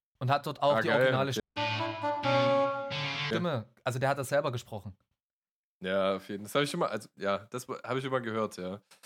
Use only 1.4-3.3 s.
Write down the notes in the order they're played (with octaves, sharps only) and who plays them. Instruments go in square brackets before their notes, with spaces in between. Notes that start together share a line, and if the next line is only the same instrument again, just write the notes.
[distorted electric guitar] A2 [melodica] D4
[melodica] E4
D4
[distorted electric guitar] B2 [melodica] C#4
[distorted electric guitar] D3
C#3
D3